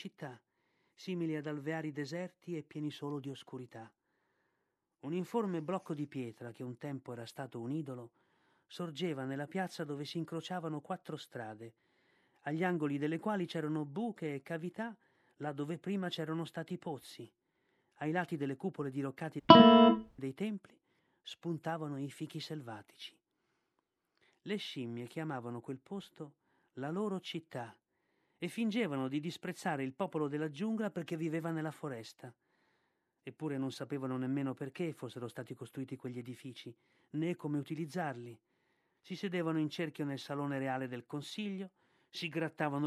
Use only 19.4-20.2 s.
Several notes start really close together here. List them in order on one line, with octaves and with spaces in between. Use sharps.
E4 A#3 A3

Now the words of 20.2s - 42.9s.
dei templi spuntavano i fichi selvatici. Le scimmie chiamavano quel posto la loro città e fingevano di disprezzare il popolo della giungla perché viveva nella foresta. Eppure non sapevano nemmeno perché fossero stati costruiti quegli edifici, né come utilizzarli. Si sedevano in cerchio nel salone reale del consiglio, si grattavano